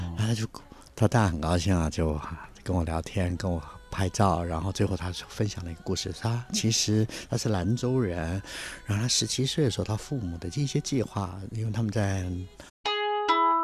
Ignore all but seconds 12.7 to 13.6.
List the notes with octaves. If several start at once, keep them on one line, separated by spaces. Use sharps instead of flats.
G#4
E4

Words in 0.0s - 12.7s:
然后她就，她当然很高兴啊，就跟我聊天，跟我拍照，然后最后她就分享了一个故事。她其实她是兰州人，然后她十七岁的时候，她父母的一些计划，因为他们在。